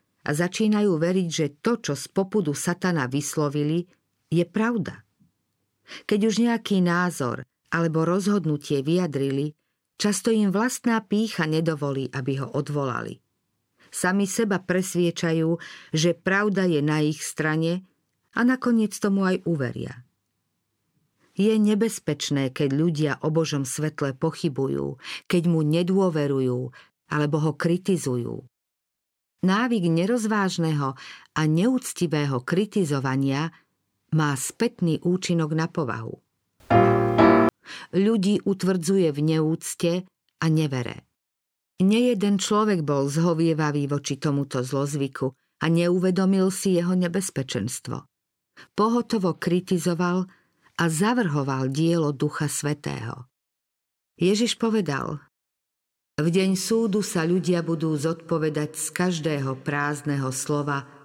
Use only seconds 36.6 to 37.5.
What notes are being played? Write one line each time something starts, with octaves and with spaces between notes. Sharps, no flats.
A#1 A#2 G3 F4
A#1 A#2 G3 E4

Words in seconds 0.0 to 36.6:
a začínajú veriť, že to, čo z popudu satana vyslovili, je pravda. Keď už nejaký názor alebo rozhodnutie vyjadrili, Často im vlastná pícha nedovolí, aby ho odvolali. Sami seba presviečajú, že pravda je na ich strane a nakoniec tomu aj uveria. Je nebezpečné, keď ľudia o Božom svetle pochybujú, keď mu nedôverujú alebo ho kritizujú. Návyk nerozvážneho a neúctivého kritizovania má spätný účinok na povahu.